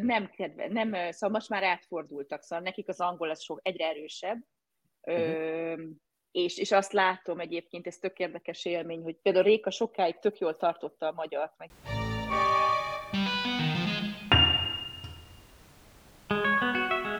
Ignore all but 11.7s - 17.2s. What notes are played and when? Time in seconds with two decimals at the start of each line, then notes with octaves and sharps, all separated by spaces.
11.86 A1 D5 A#5
12.30 G4 D5 D#5 G#5 C#6
13.14 G3
13.26 B4
13.45 B3
13.59 D#3
13.75 F3
13.87 G#3
14.32 F7
16.31 G#3
16.44 C#5
16.62 B3
16.75 F#4
16.91 E5
17.05 G#3